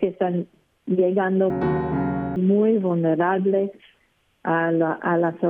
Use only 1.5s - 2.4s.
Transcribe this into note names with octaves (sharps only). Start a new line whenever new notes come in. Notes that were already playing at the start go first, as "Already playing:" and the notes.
Already playing: D#2 C#3 F#3
D#2 F#4
C#3 F#3